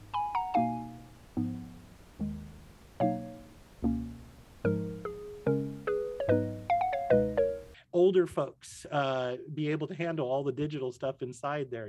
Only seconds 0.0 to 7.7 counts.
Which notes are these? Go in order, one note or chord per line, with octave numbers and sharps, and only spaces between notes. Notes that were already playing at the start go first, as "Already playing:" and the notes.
Already playing: G#2
G#5 B5
F#5 A#5
B2 A#3 D#4 F5 G#5
G#2 F3 B3
D#2 D#3 G#3
B2 F#3 A#3 D#4 C#5 F5
C#2 B2 A#3 C#4
G#2 F3 G#3 D#4 A#4
G#4
C#3 G#3 C#4 A#4
G#4 B4
C#5
G#2 F#3 B3 D#4 B4 D#5
F5
F#5
C#5 F5
C#2 B2 G#3 D#4 B4 D#5
A#4 C#5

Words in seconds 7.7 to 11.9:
older folks uh, be able to handle all the digital stuff inside there?